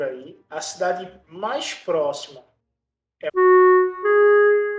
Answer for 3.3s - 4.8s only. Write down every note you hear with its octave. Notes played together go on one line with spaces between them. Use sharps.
F#4
G#4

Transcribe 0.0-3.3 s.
aí. A cidade mais próxima é